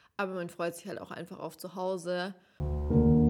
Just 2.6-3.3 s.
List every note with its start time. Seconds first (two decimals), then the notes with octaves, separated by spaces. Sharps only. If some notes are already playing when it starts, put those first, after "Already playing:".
Already playing: D2
2.90 D#2 D3 A#4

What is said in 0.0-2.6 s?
aber man freut sich halt auch einfach auf zu Hause.